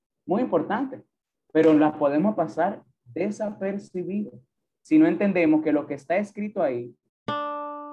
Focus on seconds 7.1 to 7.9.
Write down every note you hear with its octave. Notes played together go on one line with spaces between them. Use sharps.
D4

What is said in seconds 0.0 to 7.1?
Muy importante, pero la podemos pasar desapercibido si no entendemos que lo que está escrito ahí